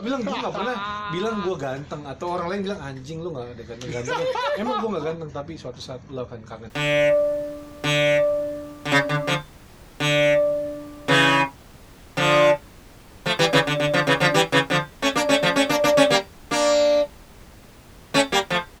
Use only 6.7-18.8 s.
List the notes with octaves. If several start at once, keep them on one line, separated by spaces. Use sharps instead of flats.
D3
D3
D3
C#3
D3
D3 F3
D3
C#3 E3
D3 F3
F3 A3
E3 G3
C#3 E3
D3
D3
D3 F3
C#3 E3
D3 F3
E3 G3
C#3 E3
D3 F3
A3 C#4
A#3 D4
A3 C#4
F3 A3
A3 C#4
A#3 D4
A#3 D4
A3 C#4
G3 A#3
A#3 D4
A3 C#4
G3 A#3
F3 A3